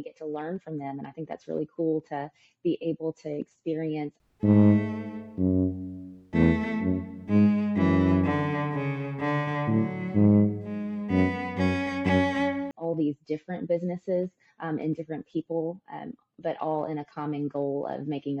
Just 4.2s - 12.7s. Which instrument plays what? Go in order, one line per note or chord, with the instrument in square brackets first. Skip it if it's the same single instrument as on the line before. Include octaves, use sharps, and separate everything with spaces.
[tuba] G#2 [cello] A3
[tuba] F#2
[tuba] E2 [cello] A3
[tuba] F#2
[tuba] G#2 [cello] G#3
[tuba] F#2 [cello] E3
[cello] D3
C#3
D3
[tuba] A2 [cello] F#3
[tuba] G#2
[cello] G#3
[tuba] F#2 [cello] B3
[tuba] F#2 [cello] C#4
[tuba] F#2 [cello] C#4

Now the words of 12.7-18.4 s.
all these different businesses um, and different people um, but all in a common goal of making